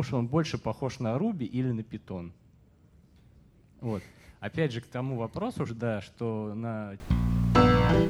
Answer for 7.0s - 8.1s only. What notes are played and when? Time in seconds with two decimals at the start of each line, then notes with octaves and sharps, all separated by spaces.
7.10 A#1
7.55 G1 B3 E6
7.89 E3 G3